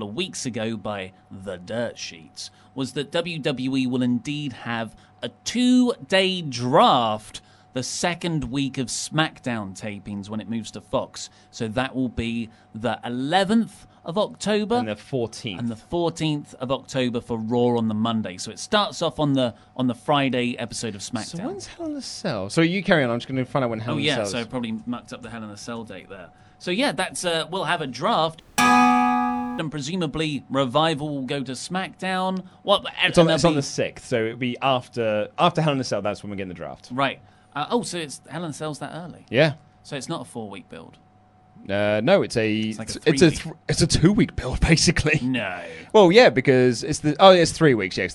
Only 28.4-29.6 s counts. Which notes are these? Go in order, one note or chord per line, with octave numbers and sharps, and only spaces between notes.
B3 G#5 D6 D#6